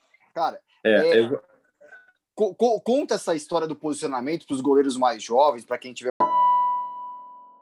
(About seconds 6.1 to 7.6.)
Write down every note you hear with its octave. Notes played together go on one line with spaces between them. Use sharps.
B5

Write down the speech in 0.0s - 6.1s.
Cara, é, é... Co co conta essa história do posicionamento para os goleiros mais jovens, para quem estiver